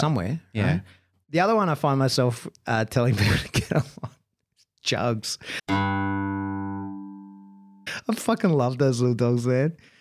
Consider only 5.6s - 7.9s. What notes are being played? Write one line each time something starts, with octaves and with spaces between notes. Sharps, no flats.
G2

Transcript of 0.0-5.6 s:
somewhere. Yeah. right? The other one I find myself uh, telling people to get on Jugs.